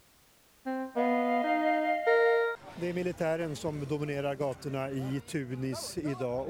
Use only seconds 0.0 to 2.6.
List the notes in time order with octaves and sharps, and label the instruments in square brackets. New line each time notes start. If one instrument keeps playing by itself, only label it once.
[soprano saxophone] C4
[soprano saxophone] B3 [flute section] D#5 F5
[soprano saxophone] D#4
A#4